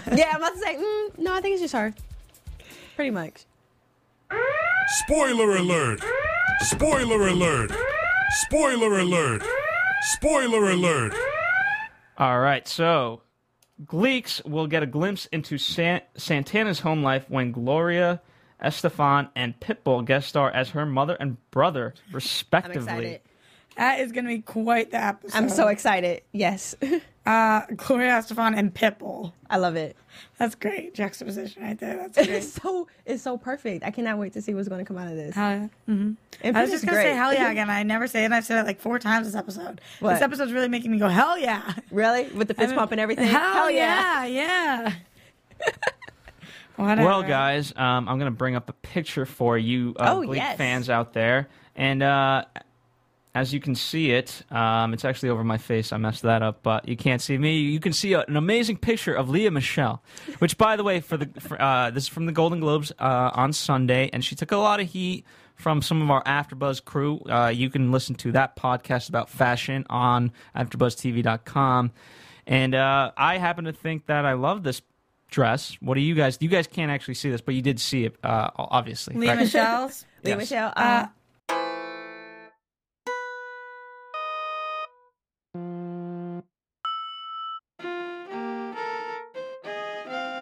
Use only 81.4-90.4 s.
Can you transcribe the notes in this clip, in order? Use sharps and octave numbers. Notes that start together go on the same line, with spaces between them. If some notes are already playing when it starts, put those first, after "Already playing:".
E3 F3 A3
B4
D#5
F3
E6
F4
A#3 G4
A4 A#4
C5
G#4 D#5
C4 F5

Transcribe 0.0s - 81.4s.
yeah, I'm about to say mm, no. I think it's just her. Pretty much. Spoiler alert! Spoiler alert! Spoiler alert! Spoiler alert! All right, so Gleeks will get a glimpse into San- Santana's home life when Gloria Estefan and Pitbull guest star as her mother and brother, respectively. Excited. that is going to be quite the episode. I'm so excited. Yes, Uh, Gloria Estefan and Pitbull. I love it. That's great juxtaposition right there. That's It's so it's so perfect. I cannot wait to see what's going to come out of this. Hell yeah. And I was just gonna great. say hell yeah again. I never say it. and I've said it like four times this episode. What? This episode's really making me go hell yeah. Really, with the fist pump and everything. Hell, yeah, yeah. Whatever. Well, guys, um, I'm going to bring up a picture for you uh, Oh, Gleek yes. fans out there. And uh, as you can see it, um, it's actually over my face. I messed that up, but you can't see me. You can see a, an amazing picture of Lea Michele, which, by the way, for the for, uh, this is from the Golden Globes uh, on Sunday, and she took a lot of heat from some of our AfterBuzz crew. Uh, you can listen to that podcast about fashion on AfterBuzzTV.com. And uh, I happen to think that I love this dress. What do you guys? You guys can't actually see this, but you did see it, uh, obviously. Leah right? Michelle's. Leah Yes. Michelle. Uh, Uh,